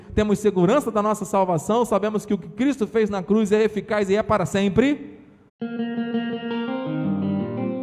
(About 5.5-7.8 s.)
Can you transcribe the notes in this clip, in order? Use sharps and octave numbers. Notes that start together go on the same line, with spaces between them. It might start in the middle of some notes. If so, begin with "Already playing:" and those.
A#3
A#3
A#3
A#3
A#3
A#4
C4
D#3
G2
G3
A#2
C4